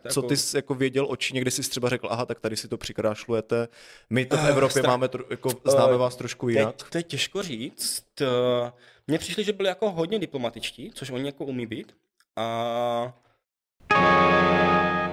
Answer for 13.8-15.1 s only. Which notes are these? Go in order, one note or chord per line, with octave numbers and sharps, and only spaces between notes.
F2 D#3 F#3 G#4 C#5 D#5 G#5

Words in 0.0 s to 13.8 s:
to co jako- ty jsi jako věděl o Číně, kdy jsi třeba řekl, aha, tak tady si to přikrášlujete, my to v Ah, Evropě strach. máme, tro, jako známe Eh, vás trošku jinak. Teď, to je těžko říct. Eh, Mně přišli, že byli jako hodně diplomatičtí, což oni jako umí být. A